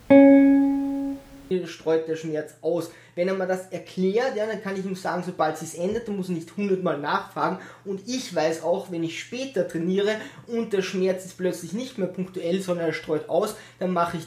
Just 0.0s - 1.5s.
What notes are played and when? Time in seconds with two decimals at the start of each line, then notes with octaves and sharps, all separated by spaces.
0.10 C#4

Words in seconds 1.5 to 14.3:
streut der Schmerz aus? Wenn er mir das erklärt, ja, dann kann ich ihm sagen, sobald es ändert, dann muss er nicht hundertmal nachfragen. Und ich weiß auch, wenn ich später trainiere und der Schmerz ist plötzlich nicht mehr punktuell, sondern er streut aus, dann mache ich